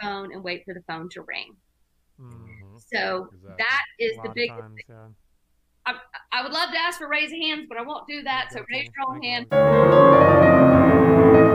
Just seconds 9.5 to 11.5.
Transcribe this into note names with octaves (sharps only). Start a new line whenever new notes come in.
D2 C#5
A#3
C5
F3
C#5
C#3
F#1 D5
D#5
F3 D5
C3 D#5
F2
A1
A3
E3
A2
D#5